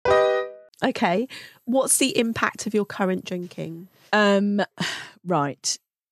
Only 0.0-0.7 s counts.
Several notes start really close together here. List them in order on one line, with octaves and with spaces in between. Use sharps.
B4 G4 D#5